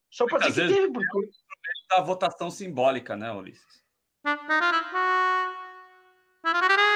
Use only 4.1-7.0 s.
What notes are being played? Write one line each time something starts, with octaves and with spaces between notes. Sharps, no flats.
D4
D#4
F4
E4
F#4
E4
F4
F#4
G4
G#4